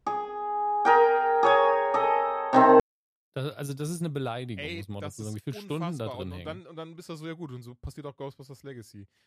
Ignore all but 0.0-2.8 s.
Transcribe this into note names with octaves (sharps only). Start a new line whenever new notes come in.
G#4
G#4 A#4 G5
G#4 C#5 G#5
A4 D#5
C3 D#3 C4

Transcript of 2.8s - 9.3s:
Das, also, das ist eine Beleidigung, Ey, muss man dazu sagen. Wie viele Stunden da drin und, und, dann, und dann bist du so, ja gut, und so passiert auch Ghostbusters Legacy.